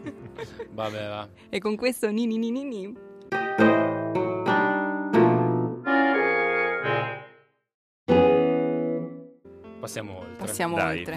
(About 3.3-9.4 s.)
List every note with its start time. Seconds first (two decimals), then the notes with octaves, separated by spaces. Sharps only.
3.32 G4 D#5
3.58 A2 E3 C5 D#5
4.15 F#3
4.46 G3 D4 D#4
5.13 B2 F3 A3 A#3
5.85 F#3 C#4 E4 F4 A#4 D5
6.12 F2 G#4 A#4 F5 G#5 C#6
6.82 C2 A#2 C#3 G#3 C4
8.08 E3 B3 C#4 G#4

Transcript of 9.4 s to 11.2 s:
Passiamo oltre. passiamo Dai, oltre.